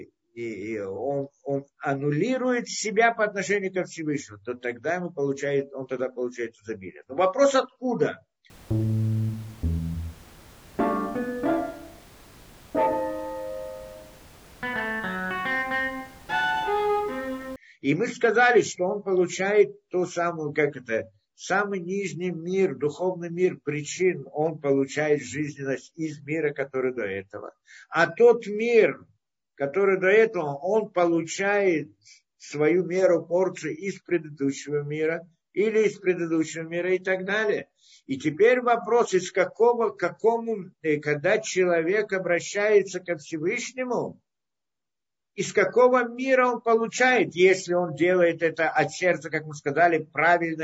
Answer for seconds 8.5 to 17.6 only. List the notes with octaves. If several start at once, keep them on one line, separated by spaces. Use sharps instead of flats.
A2
E2
G3 A3 D4 F5
B3
D4 E4 F5
D#4 C5 D#5 A5
B3
A3
F#3
F#4
C4
C4
F#5 A5
G#4
C4